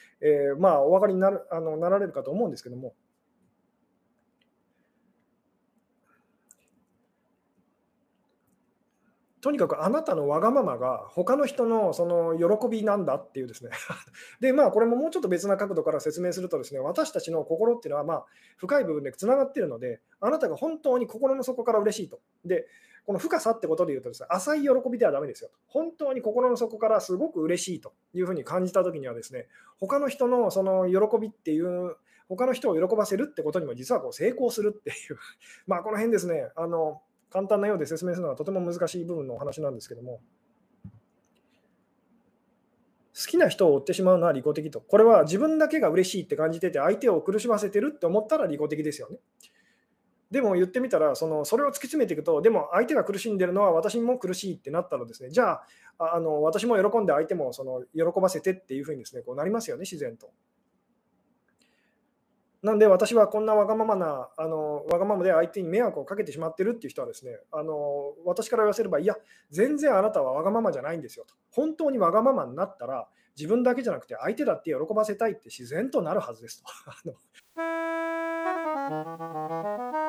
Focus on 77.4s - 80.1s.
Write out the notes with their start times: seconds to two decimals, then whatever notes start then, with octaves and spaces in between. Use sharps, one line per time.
77.57 E4
78.45 F#4
78.55 E4
78.65 D#4
78.75 C#4
78.89 D#3
79.04 E3
79.19 E3
79.33 D#3
79.48 E3
79.63 G#3
79.77 B3
79.92 D#4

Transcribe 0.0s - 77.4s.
えー、まあ、お分かりになるあのなられるかと思うんですけども、とにかくあなたのわがままが他の人のその喜びなんだっていうですねで、まあ、これももうちょっと別な角度から説明するとですね、私たちの心っていうのはまあ深い部分でつながってるので、あなたが本当に心の底から嬉しいと。で、この深さってことで言うとですね、浅い喜びではだめですよと。本当に心の底からすごく嬉しいというふうに感じたときにはですね、他の人のその喜びっていう、他の人を喜ばせるってことにも実はこう成功するっていう、まあこの辺ですね、あの簡単なようで説明するのはとても難しい部分のお話なんですけども、好きな人を追ってしまうのは利己的と。これは自分だけが嬉しいって感じてて、相手を苦しませてるって思ったら利己的ですよね。でも言ってみたら、そのそれを突き詰めていくと、でも相手が苦しんでるのは私も苦しいってなったらですね、じゃあ、あの私も喜んで相手もその喜ばせてっていうふうにですね、こうなりますよね、自然と。なんで私はこんなわがままな、あのわがままで相手に迷惑をかけてしまってるっていう人はですね、あの私から言わせれば、いや、全然あなたはわがままじゃないんですよと。本当にわがままになったら、自分だけじゃなくて相手だって喜ばせたいって自然となるはずですと。